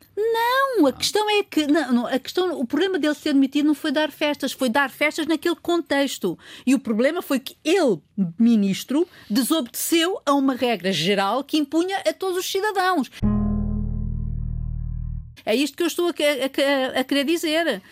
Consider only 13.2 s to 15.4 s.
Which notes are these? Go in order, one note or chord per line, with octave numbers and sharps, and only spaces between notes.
D#1 G#3